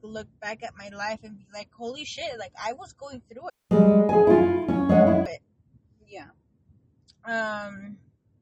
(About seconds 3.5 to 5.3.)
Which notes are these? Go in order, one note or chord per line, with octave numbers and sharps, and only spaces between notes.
G3 G#3
G#4 G#5
E4 F4
C#4
G#3 C#5 F#5
E4